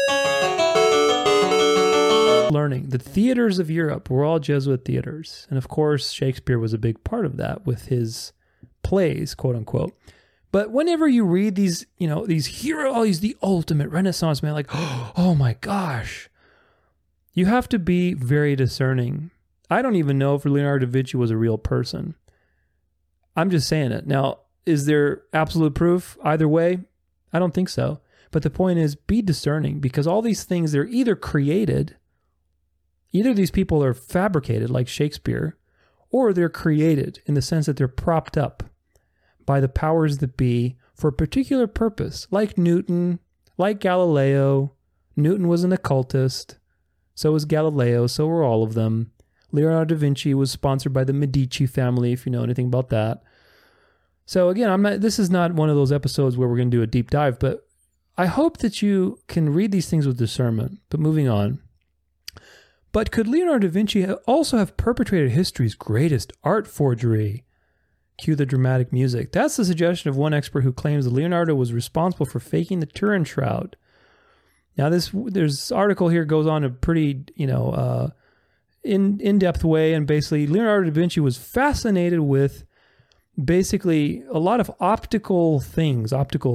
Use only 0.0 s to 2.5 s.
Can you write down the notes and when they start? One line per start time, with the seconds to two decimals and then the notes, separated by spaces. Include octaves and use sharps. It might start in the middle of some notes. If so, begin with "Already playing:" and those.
Already playing: C#5
0.08 C#4
0.25 C#3
0.42 F#3
0.58 E4
0.75 F#3 A4
0.92 D4
1.09 B3
1.26 D3 G#4
1.42 F#3
1.51 A4
1.59 D4
1.76 F#3
1.92 D4
2.10 A3
2.27 B2